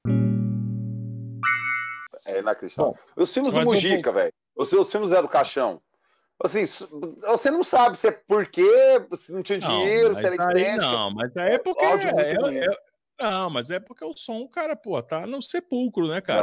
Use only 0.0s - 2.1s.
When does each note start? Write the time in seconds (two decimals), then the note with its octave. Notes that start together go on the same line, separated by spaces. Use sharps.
0.05 A#2 G3 C#4
1.43 D6 E6 F#6 A#6 C7 C#7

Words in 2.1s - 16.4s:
É inacreditável. Bom, os filmes do Mujica, vou... velho. Os, os filmes é do Caixão. Assim, você não sabe se é porque se não tinha dinheiro, não, se era estética. Não, mas aí é porque. É, é, é, não, mas é porque o som, cara, pô, tá no sepulcro, né, cara?